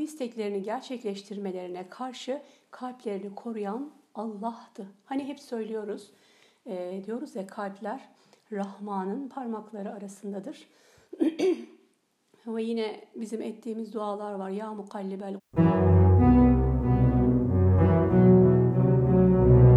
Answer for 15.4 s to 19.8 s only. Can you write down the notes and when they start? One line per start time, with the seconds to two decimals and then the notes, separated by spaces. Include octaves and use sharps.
15.56 F#2 E3
15.88 E3
16.20 C2 C3 B3
16.83 C2 B2 B3
17.46 F#2
17.78 E3
18.10 E2 B2 F#3
18.42 E3
18.73 D2 C3 F#3
19.05 F#3
19.37 C2 B2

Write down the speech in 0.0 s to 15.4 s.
isteklerini gerçekleştirmelerine karşı kalplerini koruyan Allah'tı. Hani hep söylüyoruz e, diyoruz ya kalpler Rahman'ın parmakları arasındadır. Ve yine bizim ettiğimiz dualar var. Ya mukallibel